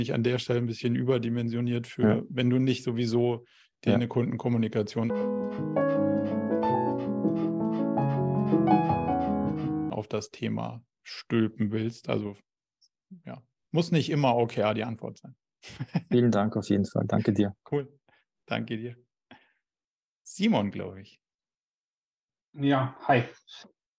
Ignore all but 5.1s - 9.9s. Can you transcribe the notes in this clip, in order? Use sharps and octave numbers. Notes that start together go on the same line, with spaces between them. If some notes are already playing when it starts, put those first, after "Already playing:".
Already playing: G#3 B4
B3
G#3
D#3
C#4 C#5
G#2
A3
A3
E4 B4
A5
B2
G#5
C#4
G#3
E3
E4
A3
C#4
C#3 G#5
F#2
G#3
E3
F#5
E3 G#5
E2 G#5
C#4 F#5
G#3
D#3
D#3